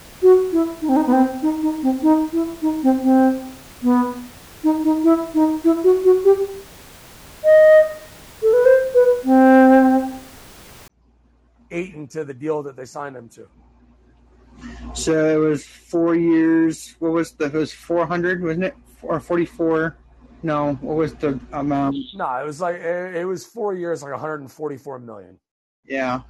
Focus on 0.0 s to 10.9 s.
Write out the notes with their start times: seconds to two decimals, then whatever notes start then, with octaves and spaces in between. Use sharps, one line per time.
0.23 F#4
0.52 E4
0.82 D#4
0.89 C4
0.96 D#4
1.06 B3
1.13 C4
1.42 D#4
1.63 D#4
1.83 C4
2.03 D#4
2.33 E4
2.62 D#4
2.83 C4
3.03 C4
3.83 B3
4.64 D#4
4.84 D#4
5.04 E4
5.34 D#4
5.64 E4
5.84 F#4
6.04 F#4
6.25 G4
7.45 D#5
8.43 A4
8.53 B4
8.65 C5
8.95 B4
9.24 C4